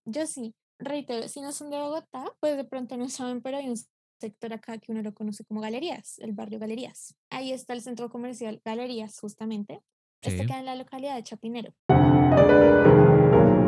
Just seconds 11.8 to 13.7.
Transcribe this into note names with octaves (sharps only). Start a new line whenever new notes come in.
F1 F2 D3 F#5
D#5
D2 D3 G#3 D5
B4
A#4
F1 F2 D#3 G#3 A#4
B1 A#2 F#3 A#4